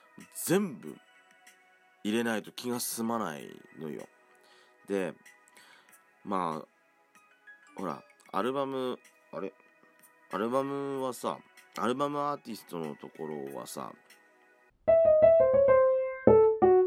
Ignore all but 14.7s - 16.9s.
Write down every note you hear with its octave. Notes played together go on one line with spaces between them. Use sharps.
E5
D#5
E5
C5
C#5
C5
A4
F#4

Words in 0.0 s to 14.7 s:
全部入れないと気が済まないのよ。で、まあ、ほら、アルバム、あれ？アルバムはさ、アルバムアーティストのところはさ、